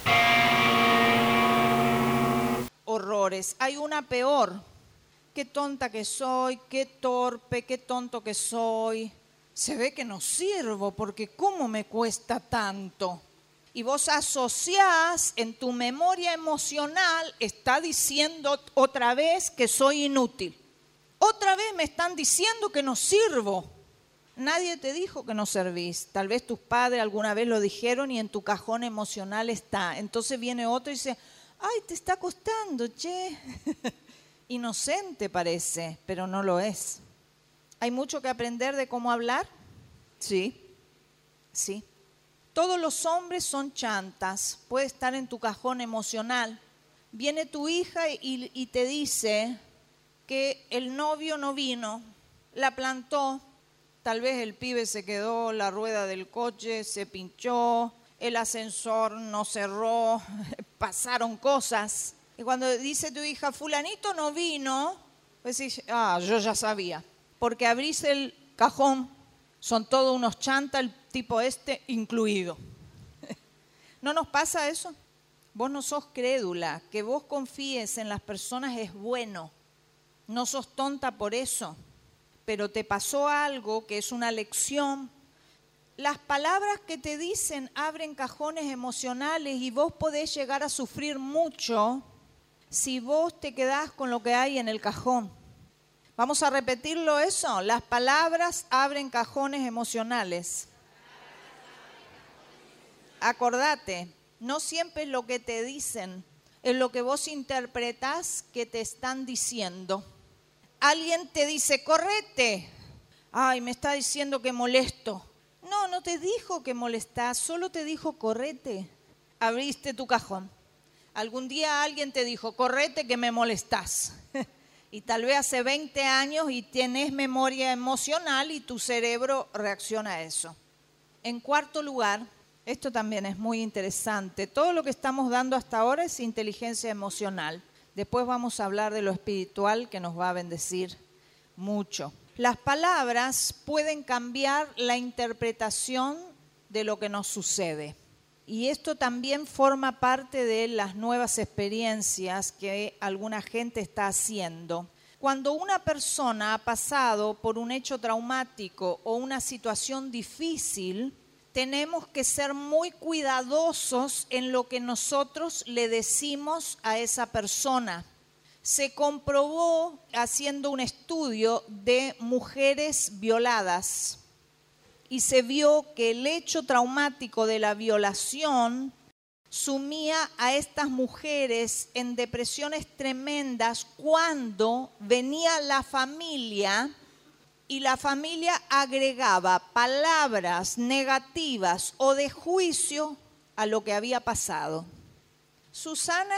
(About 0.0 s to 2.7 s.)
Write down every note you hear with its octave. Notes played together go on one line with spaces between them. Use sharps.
B2 A#3